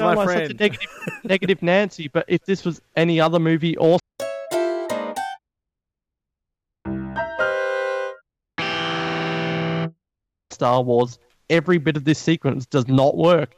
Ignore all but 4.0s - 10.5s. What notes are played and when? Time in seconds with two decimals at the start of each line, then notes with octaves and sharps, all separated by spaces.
4.20 C#5 E5
4.51 E4 F4 G4 A4 E5
4.89 G#3 A#3 D4 D#4 B4 C5
5.16 F#5 G5 A5
6.85 C2
7.16 E5 A#5 G6
7.39 G4 B4 C5 D#5 F6 G6
8.59 E3 G4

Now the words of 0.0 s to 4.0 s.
sound my like such a negative, negative Nancy, but if this was any other movie or